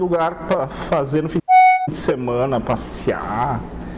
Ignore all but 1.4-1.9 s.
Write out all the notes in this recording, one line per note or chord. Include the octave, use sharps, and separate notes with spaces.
F#5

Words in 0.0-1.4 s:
lugar para fazer no fim